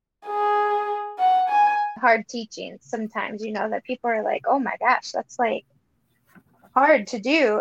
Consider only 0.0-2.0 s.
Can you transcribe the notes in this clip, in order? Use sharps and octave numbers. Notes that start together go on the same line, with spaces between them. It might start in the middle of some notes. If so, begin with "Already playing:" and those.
G#4
F#5
G#5